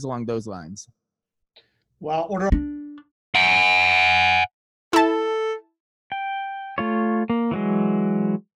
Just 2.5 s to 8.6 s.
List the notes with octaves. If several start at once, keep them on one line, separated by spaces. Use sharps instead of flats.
D4
F#5 G#5
E4 A4 A5
G5
A3 F4 C#5
A#3
E3 F#3 G#3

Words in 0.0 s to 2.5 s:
along those lines? Well, order